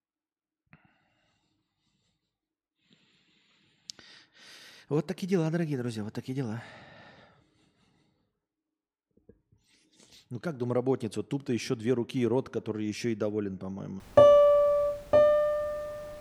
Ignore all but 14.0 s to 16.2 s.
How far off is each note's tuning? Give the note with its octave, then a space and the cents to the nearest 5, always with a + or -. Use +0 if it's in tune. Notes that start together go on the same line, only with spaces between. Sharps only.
D5 -20
D5 +25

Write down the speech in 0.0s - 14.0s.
Вот такие дела, дорогие друзья, вот такие дела. Ну как домработницу? Тут-то еще две руки и рот, который еще и доволен, по-моему.